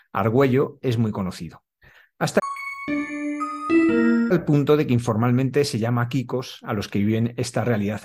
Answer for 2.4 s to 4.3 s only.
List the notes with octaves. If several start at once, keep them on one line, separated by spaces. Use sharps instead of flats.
C#6
C#7
D4
D#6
E4
A#3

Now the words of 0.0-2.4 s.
Argüello, es muy conocido, hasta